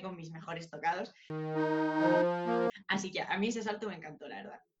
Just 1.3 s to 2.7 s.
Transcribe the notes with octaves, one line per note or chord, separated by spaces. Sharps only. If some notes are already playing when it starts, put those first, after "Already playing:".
Already playing: D#3
D#4
F3
A#3